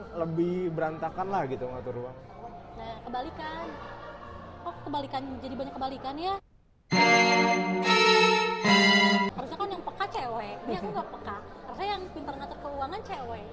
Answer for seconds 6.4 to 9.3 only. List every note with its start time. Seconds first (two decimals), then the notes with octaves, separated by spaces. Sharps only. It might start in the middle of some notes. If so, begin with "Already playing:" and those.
6.93 F#3 A#3 D4 C7
7.84 A4 A#4 E6
8.65 G3 G#3 F5 B5 C7